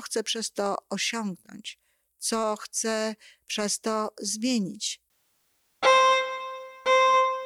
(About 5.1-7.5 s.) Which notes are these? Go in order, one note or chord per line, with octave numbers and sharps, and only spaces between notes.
C5
C5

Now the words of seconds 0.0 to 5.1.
chcę przez to osiągnąć? Co chcę przez to zmienić?